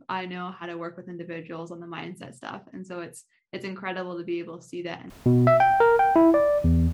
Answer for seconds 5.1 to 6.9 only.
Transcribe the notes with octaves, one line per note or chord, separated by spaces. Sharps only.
B2
E5
G5
A#4
G5
E4
D5
E2